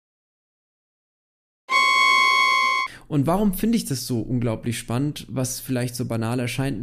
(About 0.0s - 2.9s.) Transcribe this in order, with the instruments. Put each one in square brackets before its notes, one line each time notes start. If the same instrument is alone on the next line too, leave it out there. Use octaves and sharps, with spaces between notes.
[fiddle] C6 C#6